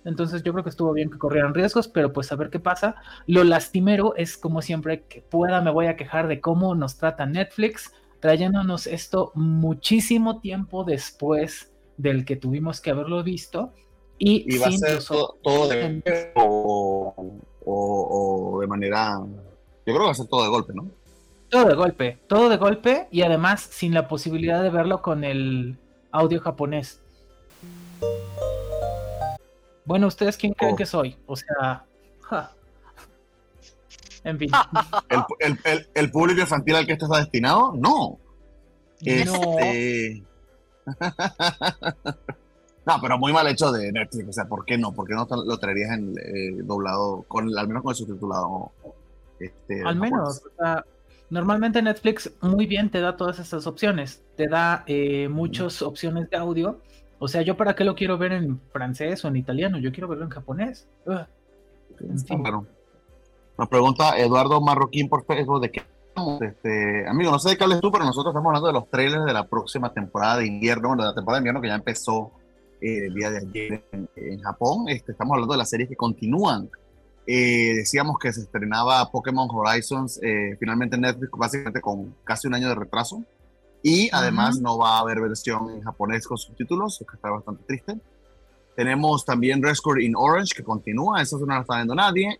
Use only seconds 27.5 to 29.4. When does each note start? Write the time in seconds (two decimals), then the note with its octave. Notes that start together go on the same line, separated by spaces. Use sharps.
27.63 F3
28.02 G2 A#4 D5
28.38 D5
28.41 G1 C5 D#5
28.72 D#5
28.82 G2 D5 F5
29.21 C3 D#5 G5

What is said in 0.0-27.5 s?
Entonces yo creo que estuvo bien que corrieran riesgos, pero pues a ver qué pasa. Lo lastimero es como siempre que pueda me voy a quejar de cómo nos trata Netflix, trayéndonos esto muchísimo tiempo después del que tuvimos que haberlo visto. Y, va a ser todo, de o, o, de manera... Yo creo que va a ser todo de golpe, ¿no? Todo de golpe, todo de golpe y además sin la posibilidad de verlo con el audio japonés.